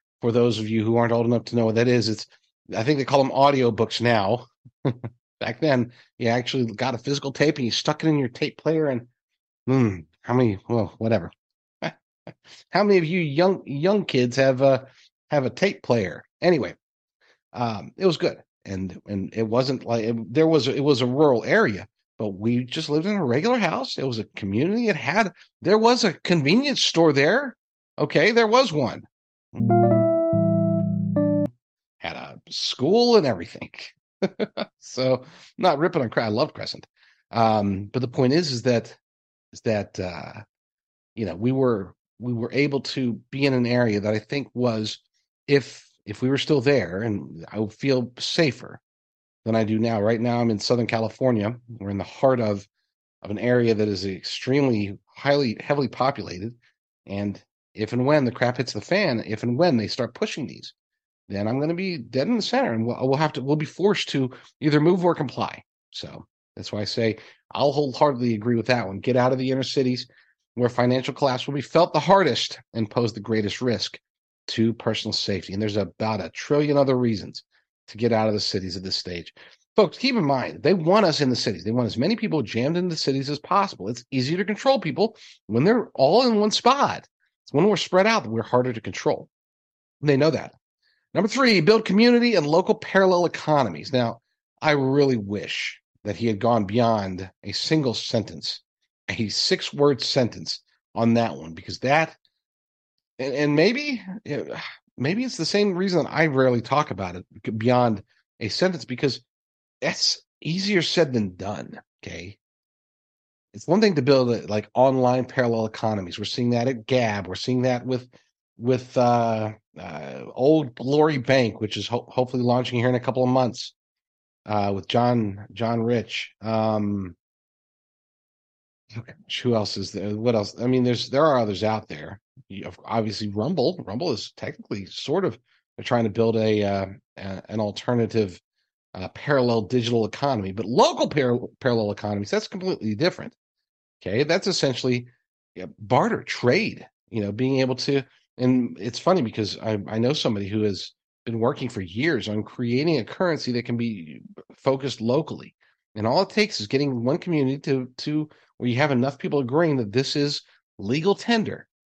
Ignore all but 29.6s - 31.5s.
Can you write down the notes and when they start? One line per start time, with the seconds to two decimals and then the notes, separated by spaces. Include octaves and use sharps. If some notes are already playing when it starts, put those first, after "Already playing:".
Already playing: A#2 G3 A#3
29.69 F4 F5
29.83 D5
29.91 E4 E5
30.33 A2 E3 G3
31.16 D4 D5